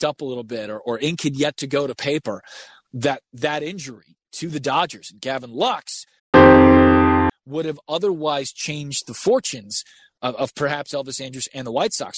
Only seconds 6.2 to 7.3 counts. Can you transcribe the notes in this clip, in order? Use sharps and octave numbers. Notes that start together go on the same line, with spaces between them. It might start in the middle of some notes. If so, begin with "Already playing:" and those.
F2 D#3 G4 C5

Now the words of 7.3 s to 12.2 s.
would have otherwise changed the fortunes of, of, perhaps Elvis Andrus and the White Sox.